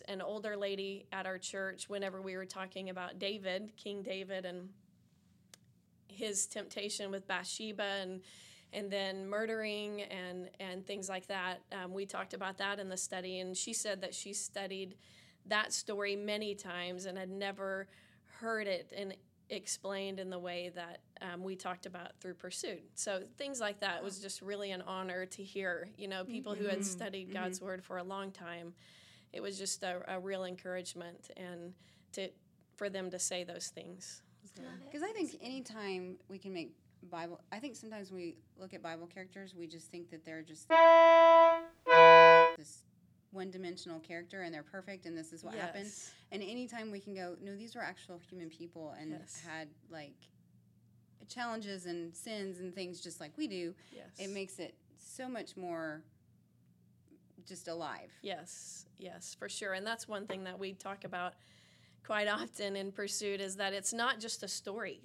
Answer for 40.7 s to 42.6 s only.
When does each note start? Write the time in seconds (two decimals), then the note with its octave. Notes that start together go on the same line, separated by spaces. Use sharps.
40.71 E4
41.89 E4 B4